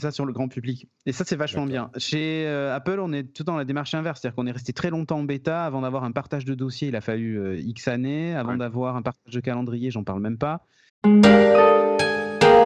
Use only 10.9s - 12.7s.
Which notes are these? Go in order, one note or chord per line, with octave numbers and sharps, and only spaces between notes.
G#3
D4 G4 A#4 F5
A4 D#6
G#5
A#3 B3 G#4 A#4 G5